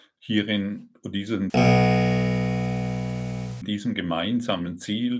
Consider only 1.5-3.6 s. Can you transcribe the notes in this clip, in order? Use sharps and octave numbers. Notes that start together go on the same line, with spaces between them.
B1 B2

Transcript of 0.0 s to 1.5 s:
hierin, diesem,